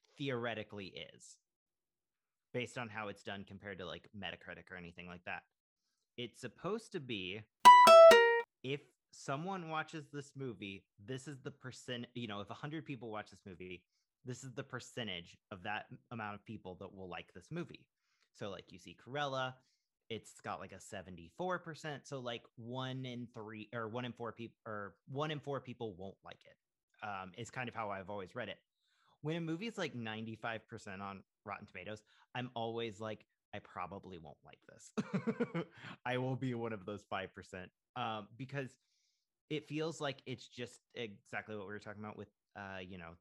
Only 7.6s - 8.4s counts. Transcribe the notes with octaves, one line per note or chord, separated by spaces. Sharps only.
B5
E5
A#4